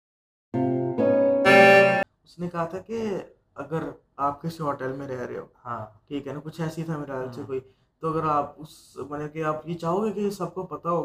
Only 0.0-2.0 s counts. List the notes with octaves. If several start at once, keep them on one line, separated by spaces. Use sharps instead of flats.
C3 F4
B3 C#4 D#4
C3 F#3 G3 A3